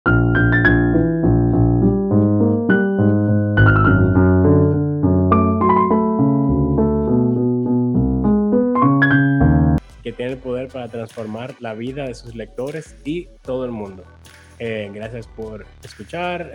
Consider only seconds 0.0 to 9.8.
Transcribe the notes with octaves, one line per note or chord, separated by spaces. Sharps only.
A#1 F6
A#1 G6
A6
A#1 G#6
E3
A#1
A#1
G3
G#2
A#3
G3 F#6
G#2
G#2
G#1 F#6
F6
E6
F#2 F6
F#2
D3
D3
F#2
A3 D6
F#3 C6
B5
C6
A3 B5
C#3
D2
A3
B2
B2
B2
C2
G#3
B3
C6
C#3 C#6
G#6
C#3 G6
D#2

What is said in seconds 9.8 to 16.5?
que tiene el poder para transformar la vida de sus lectores y todo el mundo. Eh, gracias por escuchar.